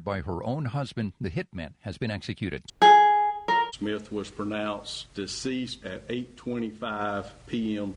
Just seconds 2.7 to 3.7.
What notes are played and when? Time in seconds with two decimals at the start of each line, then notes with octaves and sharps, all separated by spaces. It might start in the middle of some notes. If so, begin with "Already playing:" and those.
2.82 G#4
3.48 A#4